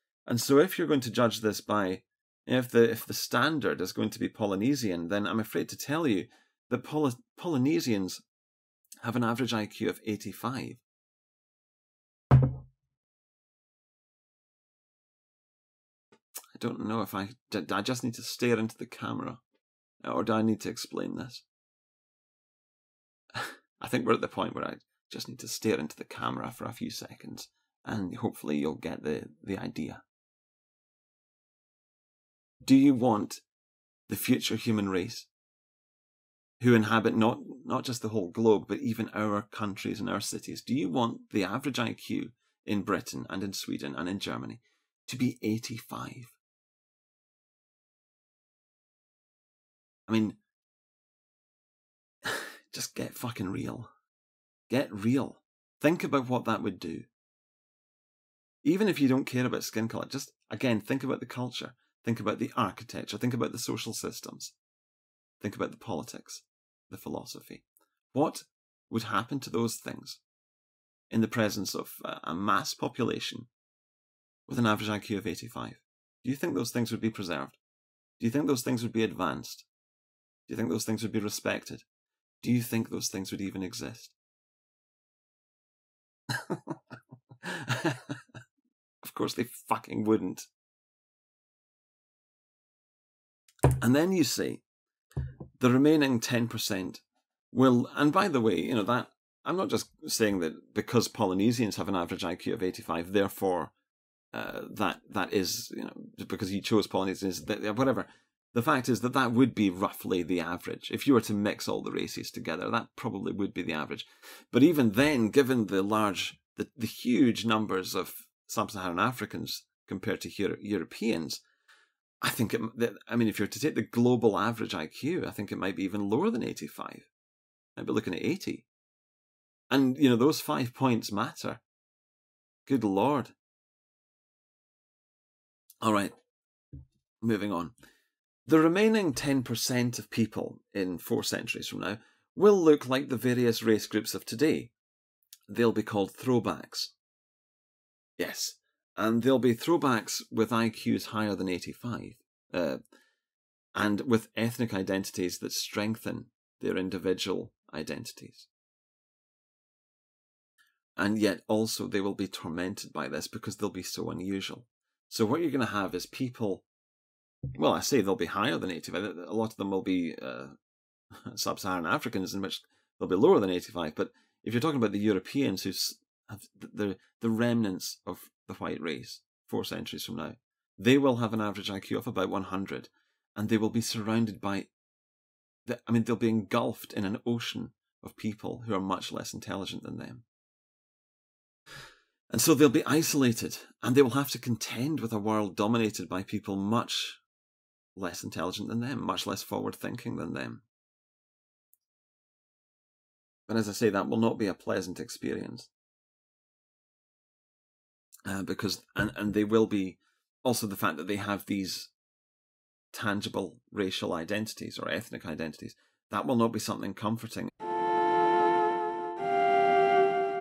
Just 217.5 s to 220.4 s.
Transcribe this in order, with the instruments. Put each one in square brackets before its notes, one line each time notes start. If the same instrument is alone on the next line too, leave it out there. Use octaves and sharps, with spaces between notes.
[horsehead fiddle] F4 A4
G4 F5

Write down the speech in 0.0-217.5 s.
And so, if you're going to judge this by if the if the standard is going to be Polynesian, then I'm afraid to tell you that Poly- Polynesians have an average IQ of 85. I don't know if I. I just need to stare into the camera? Or do I need to explain this? I think we're at the point where I just need to stare into the camera for a few seconds and hopefully you'll get the, the idea. Do you want the future human race who inhabit not, not just the whole globe, but even our countries and our cities. Do you want the average IQ in Britain and in Sweden and in Germany to be 85? I mean, just get fucking real. Get real. Think about what that would do. Even if you don't care about skin color, just again, think about the culture, think about the architecture, think about the social systems, think about the politics, the philosophy. What would happen to those things in the presence of uh, a mass population with an average IQ of 85? Do you think those things would be preserved? Do you think those things would be advanced? Do you think those things would be respected? Do you think those things would even exist? of course they fucking wouldn't. And then you see the remaining 10% will, and by the way, you know, that I'm not just saying that because Polynesians have an average IQ of 85, therefore uh, that that is you know because you chose Polynesians, whatever. The fact is that that would be roughly the average. If you were to mix all the races together, that probably would be the average. But even then, given the large, the, the huge numbers of sub-Saharan Africans compared to Euro- Europeans, I think it, I mean, if you're to take the global average IQ, I think it might be even lower than 85. I'd be looking at 80. And, you know, those five points matter. Good Lord. All right. Moving on. The remaining 10% of people in four centuries from now will look like the various race groups of today. They'll be called throwbacks. Yes, and they'll be throwbacks with IQs higher than 85, uh, and with ethnic identities that strengthen their individual identities. And yet also they will be tormented by this because they'll be so unusual. So what you're going to have is people, well, I say they'll be higher than 85. A lot of them will be uh, sub-Saharan Africans, in which they'll be lower than 85. But if you're talking about the Europeans who have the, the remnants of the white race four centuries from now, they will have an average IQ of about 100 and they will be surrounded by, the, I mean, they'll be engulfed in an ocean of people who are much less intelligent than them. And so they'll be isolated and they will have to contend with a world dominated by people much less intelligent than them, much less forward thinking than them. But as I say, that will not be a pleasant experience. Uh, because, and, and they will be also the fact that they have these tangible racial identities or ethnic identities. That will not be something comforting.